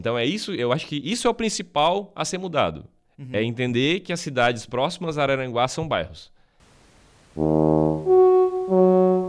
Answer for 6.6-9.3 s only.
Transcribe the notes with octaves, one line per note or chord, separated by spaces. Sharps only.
D#2
F#4
F#3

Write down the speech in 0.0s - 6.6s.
Então é isso, eu acho que isso é o principal a ser mudado. É entender que as cidades próximas a Araranguá são bairros.